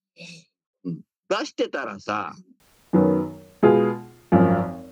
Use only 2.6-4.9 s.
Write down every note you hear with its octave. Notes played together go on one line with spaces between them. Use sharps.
F#2 D#3 F#3 B3
B2 G#3 B3 F4 G#4
G#1 F#2 F3